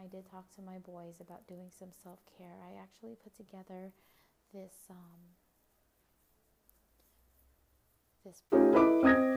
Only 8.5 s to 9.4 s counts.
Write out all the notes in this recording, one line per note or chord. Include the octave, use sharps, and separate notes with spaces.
A3 C#4 D#4 F4 G4 G#4
E4 A4 B4 D#5 B5 D6
C4 D#5 D#6 G#6 A#6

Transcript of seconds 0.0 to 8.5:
I did talk to my boys about doing some self care. I actually put together this um, this